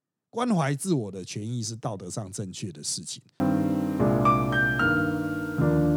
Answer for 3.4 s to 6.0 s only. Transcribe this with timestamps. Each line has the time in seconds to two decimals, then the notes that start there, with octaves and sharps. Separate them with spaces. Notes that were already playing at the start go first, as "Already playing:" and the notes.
Already playing: G2 D#3 G3 C4
3.99 C2 A#2 G#3 D4
4.25 D6
4.52 G6
4.78 G2 D#3 A#3 F6
5.58 D#2 D3 F3 A#3 D4